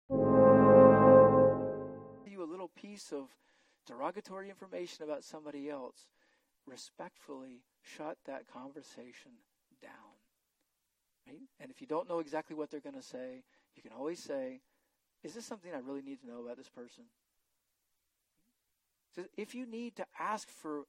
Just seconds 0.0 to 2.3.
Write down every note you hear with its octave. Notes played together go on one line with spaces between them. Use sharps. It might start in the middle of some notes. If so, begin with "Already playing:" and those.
G#1 A2 G#3 C4 C5